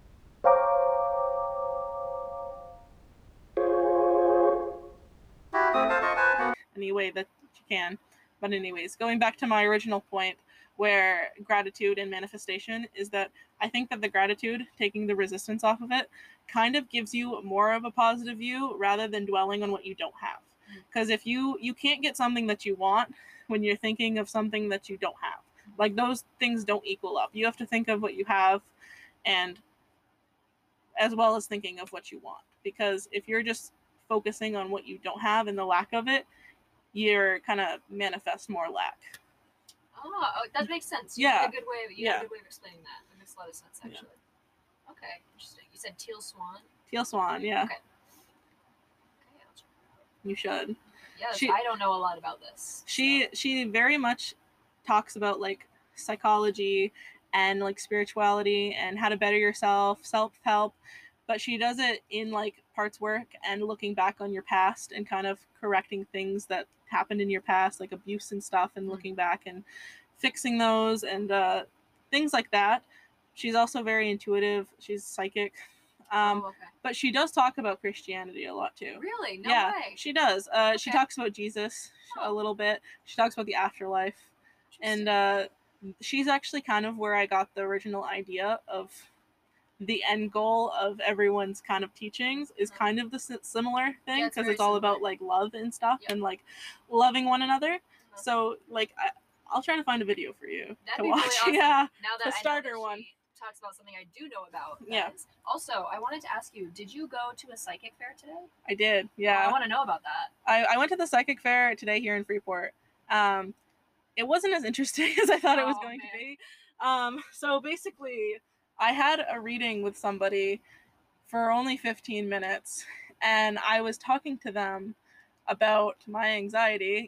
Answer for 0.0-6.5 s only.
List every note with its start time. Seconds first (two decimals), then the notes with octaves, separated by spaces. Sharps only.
0.44 C5 C#5 F5 G5 A#5 D6
3.57 F4 G#4 C5 C#5
5.53 E4 F#4 G4
5.74 A3 C4 D#6
5.89 A4 C5 F5 A5
6.02 F4 D#5 C#6
6.17 B4 C5 G#5 A5
6.39 A#3 B3 F#4 F#5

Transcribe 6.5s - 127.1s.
any way that you can. But, anyways, going back to my original point where gratitude and manifestation is that I think that the gratitude, taking the resistance off of it, kind of gives you more of a positive view rather than dwelling on what you don't have. Mm-hmm. Because if you you can't get something that you want when you're thinking of something that you don't have, like those things don't equal up. You have to think of what you have, and as well as thinking of what you want. Because if you're just focusing on what you don't have and the lack of it, you're kind of manifest more lack. Oh, oh, that makes sense. You Yeah. a good way. Of, you Yeah. a good way of explaining that. That makes a lot of sense, Yeah. actually. Okay, interesting. You said teal swan. Teal Swan, yeah, Okay. Okay, I'll check out. you should. Yes, She- I don't know a lot about this. she she very much talks about like psychology and like spirituality and how to better yourself self-help but she does it in like parts work and looking back on your past and kind of correcting things that happened in your past like abuse and stuff and Mm. looking back and fixing those and uh, things like that she's also very intuitive she's psychic um, oh, okay. but she does talk about christianity a lot too Really? No yeah, way. she does. Uh, She talks about Jesus a Oh. little bit. She talks about the afterlife, and uh, she's actually kind of where I got the original idea of the end goal of everyone's kind of teachings is Mhm. kind of the similar thing Yeah, it's because it's all about like love and stuff Yep. and like loving one another. Uh-huh. So like I, I'll try to find a video for you That'd to be watch. really awesome. Yeah, now that the I know starter that one. talks about something I do know about. Yeah. guys. Also, I wanted to ask you: Did you go to a psychic fair today? I did. Yeah. I want to know about that. I, I went to the psychic fair today here in Freeport. Um, it wasn't as interesting as I thought it was Oh, going man. to be. Um, so basically, I had a reading with somebody for only 15 minutes, and I was talking to them about my anxiety.